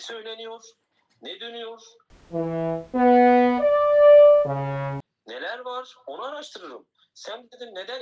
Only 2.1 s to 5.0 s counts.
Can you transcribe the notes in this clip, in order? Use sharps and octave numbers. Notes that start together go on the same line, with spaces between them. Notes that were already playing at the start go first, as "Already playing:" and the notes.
E3
B3
D5
C#3